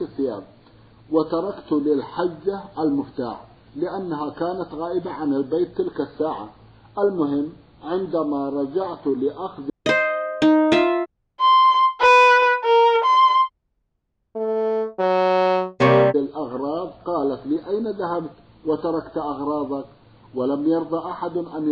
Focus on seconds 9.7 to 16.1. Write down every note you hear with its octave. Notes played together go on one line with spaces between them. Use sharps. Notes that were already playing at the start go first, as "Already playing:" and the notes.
C5 D#5
D#4
F4 E5
C6
B4
A#4
C6
A3
F#3
C3 G3 A#3 C#5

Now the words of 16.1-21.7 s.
الأغراض قالت لي أين ذهبت وتركت أغراضك؟ ولم يرضى أحد أن